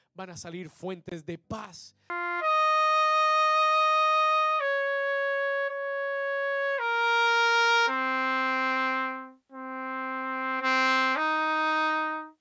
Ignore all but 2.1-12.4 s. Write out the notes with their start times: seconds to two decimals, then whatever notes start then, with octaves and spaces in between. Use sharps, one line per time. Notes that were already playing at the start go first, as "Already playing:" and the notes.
Already playing: F4
2.42 D#5
4.61 C#5
5.70 C#5
6.79 A#4
7.88 C4
9.52 C4
10.62 C4
11.16 D#4